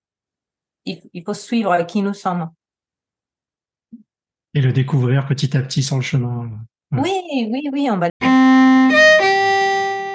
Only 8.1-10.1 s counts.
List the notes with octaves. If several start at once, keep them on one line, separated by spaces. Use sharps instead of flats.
C4
D#5
G4